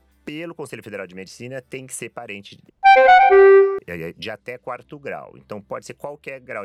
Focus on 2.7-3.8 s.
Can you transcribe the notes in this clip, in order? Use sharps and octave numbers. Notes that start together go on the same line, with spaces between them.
G5
C5
F#5
G5
G4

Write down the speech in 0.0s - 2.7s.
pelo Conselho Federal de Medicina, tem que ser parente